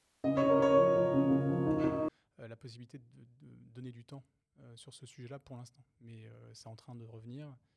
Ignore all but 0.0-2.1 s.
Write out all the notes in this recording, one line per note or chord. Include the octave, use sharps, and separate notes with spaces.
C#3 D#5
C#5
C#3
A#4
C#3 C#5
F3
F3
C#3
C#3
F3
D#4
D#4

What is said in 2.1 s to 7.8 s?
la possibilité de, donner du temps sur ce sujet-là pour l'instant. Mais c'est en train de revenir.